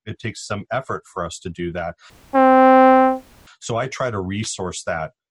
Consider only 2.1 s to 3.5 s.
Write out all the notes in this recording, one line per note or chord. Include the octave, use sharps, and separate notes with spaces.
C4